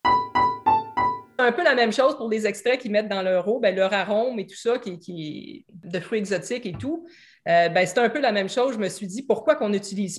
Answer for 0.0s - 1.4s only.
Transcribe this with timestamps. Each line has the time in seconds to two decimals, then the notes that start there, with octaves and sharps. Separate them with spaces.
0.05 B5
0.35 B5
0.66 A5
0.97 B5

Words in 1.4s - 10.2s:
un peu la même chose pour les extraits qu'ils mettent dans leur eau, ben, leur arôme et tout ça, qui, qui de fruits exotiques et tout. Euh, ben, c'est un peu la même chose. Je me suis dit, pourquoi qu'on n'utilise